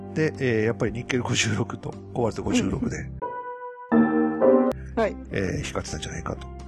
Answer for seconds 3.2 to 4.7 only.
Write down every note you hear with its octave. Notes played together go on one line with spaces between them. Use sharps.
B4
D#2 A#3 G5 E6 A6
B3 C4 D4 G4 G#4 C5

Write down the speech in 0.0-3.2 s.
で、えーやっぱりニッケル56とコバルト56で、